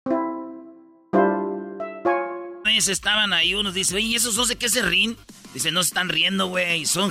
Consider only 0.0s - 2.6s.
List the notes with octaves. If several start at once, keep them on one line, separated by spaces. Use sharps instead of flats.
C4 E4
G3 D4 E4 F4 C5
E5
F4 C#5 G#5